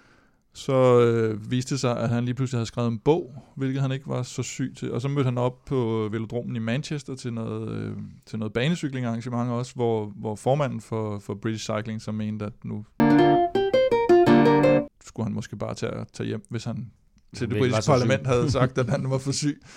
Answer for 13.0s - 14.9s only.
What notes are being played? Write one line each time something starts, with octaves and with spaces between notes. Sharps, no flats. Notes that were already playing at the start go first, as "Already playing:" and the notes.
Already playing: D3 A#3
D4
F4
G4
C5
A#4
F4
D3 G3 A#3 F4
A#4
C5